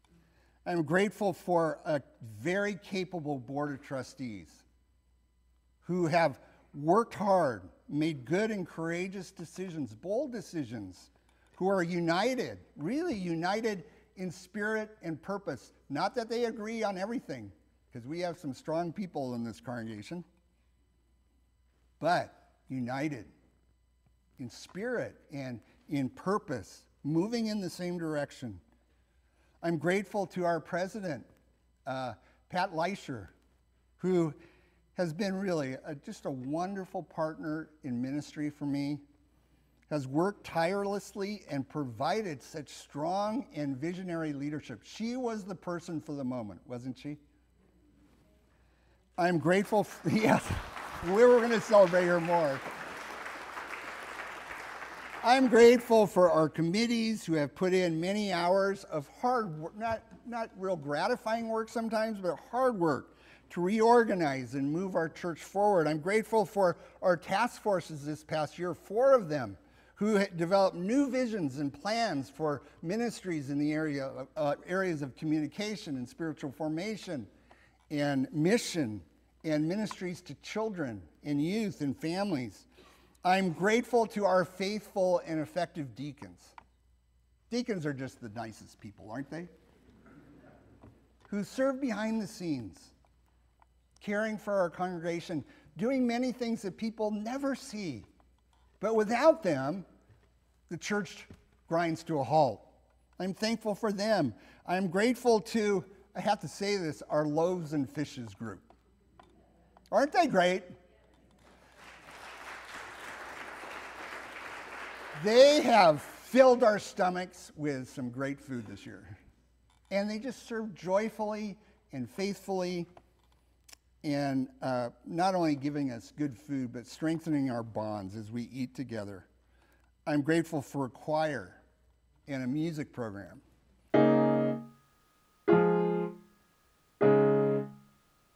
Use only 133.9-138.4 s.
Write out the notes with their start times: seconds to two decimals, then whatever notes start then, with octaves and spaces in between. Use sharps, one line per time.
133.94 C#3 A#3 D#4 G#4
135.48 F3 G#3 F4 G#4
137.01 C#3 G#3 D#4 G#4